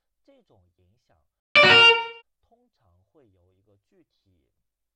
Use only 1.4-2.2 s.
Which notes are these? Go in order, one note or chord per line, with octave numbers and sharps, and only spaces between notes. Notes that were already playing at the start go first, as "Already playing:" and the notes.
D5
F#4
A#4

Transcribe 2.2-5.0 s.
通常会由一个具体，